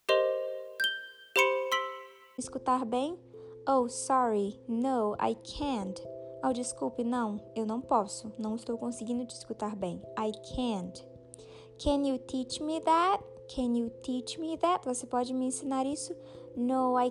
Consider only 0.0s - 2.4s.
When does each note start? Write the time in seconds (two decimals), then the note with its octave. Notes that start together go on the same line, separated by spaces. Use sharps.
0.09 G4 A#4 C5 D#5 C6 F7
0.80 G6 G7
1.36 G4 C5 B5 C6 C#7 E7
1.72 C6 E6 B6 D7 F#7